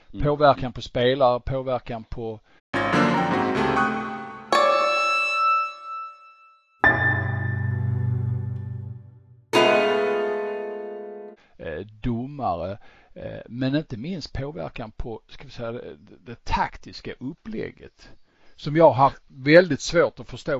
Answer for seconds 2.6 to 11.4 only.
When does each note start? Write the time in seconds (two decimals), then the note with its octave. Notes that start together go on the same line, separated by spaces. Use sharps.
2.73 G#1 C#4 F4 G#6 A#6
2.92 F#2 D3 F3 A#3 D4 C5
3.14 G5 A#5
3.31 G#2 C4 F#4
3.55 C#2 C3 A3
3.76 G5 C#6 D#6 F#6
4.52 C#5 D5 E6
6.84 G2 B2 A6
9.53 G#3 A3 B3 F4 G#4 A4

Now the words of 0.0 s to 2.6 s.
Mm. Påverkan på spelare, påverkan på